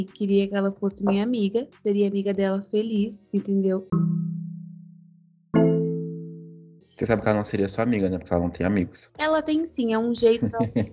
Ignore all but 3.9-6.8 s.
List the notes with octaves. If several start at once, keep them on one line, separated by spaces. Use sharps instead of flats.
E3 G3
E3 A3 C4 E4 A4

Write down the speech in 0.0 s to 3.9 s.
Queria que ela fosse minha amiga. Seria amiga dela feliz, entendeu?